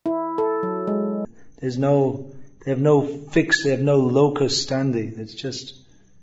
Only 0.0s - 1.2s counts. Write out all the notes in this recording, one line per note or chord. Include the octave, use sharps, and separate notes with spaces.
E4
A4
F#3
G#3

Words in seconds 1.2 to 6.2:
There's no, they have no fix, they have no locus standi. It's just